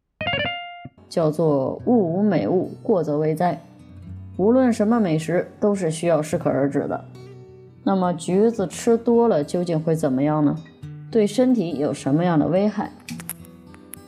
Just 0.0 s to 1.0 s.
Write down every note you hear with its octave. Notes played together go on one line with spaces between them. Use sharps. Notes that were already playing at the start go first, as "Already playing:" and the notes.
D#5
F5
C#5
D5
F5